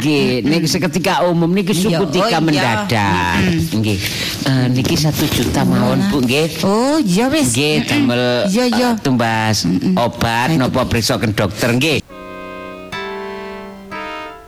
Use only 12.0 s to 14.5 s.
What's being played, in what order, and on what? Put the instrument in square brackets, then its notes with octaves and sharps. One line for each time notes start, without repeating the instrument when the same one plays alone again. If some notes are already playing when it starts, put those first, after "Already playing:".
[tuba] F#2 [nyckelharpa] D#4 [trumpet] C5
[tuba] G3 [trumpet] A3 [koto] E4 F#5 A5 [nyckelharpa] G4 C6
[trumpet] D#4 [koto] E4 [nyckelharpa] A4 F5